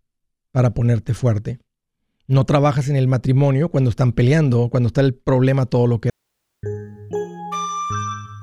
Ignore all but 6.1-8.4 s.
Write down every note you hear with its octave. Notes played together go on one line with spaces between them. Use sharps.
G#2 G#4
F3 G#4 G#5
D6
G#2 E6 G6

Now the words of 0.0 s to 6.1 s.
para ponerte fuerte. No trabajas en el matrimonio cuando están peleando, cuando está el problema todo lo que